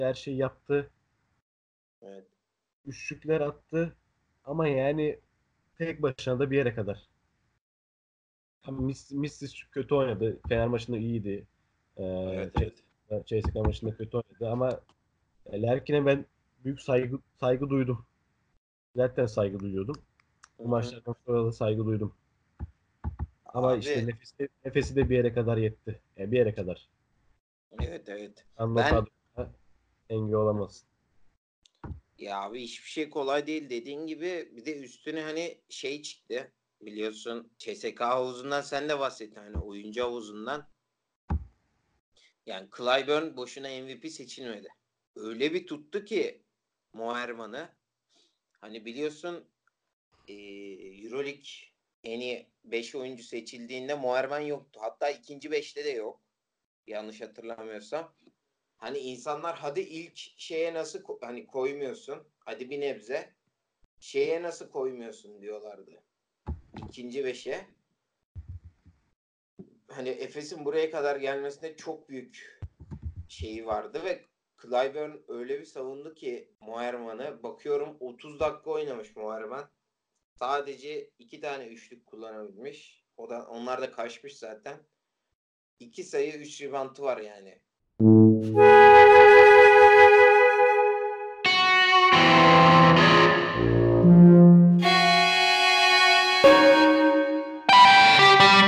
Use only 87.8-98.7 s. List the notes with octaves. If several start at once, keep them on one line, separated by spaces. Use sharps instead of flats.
A2
G#4 B4 G#5
F#4
E2 E3 C4
F4 G#4 B4 C#5 D5
A#1
F3
F#4 F5 G#5
D#4 C#5
G5 B5
C#3 G5
G4
G3